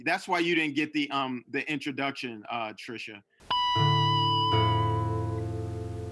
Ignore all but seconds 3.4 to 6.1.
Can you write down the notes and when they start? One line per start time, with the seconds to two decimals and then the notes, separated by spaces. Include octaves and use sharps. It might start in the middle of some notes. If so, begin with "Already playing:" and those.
3.51 B5
3.75 A2 D3
4.52 F2 A2 C#7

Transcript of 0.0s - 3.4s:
That's why you didn't get the um the introduction, uh, Trisha,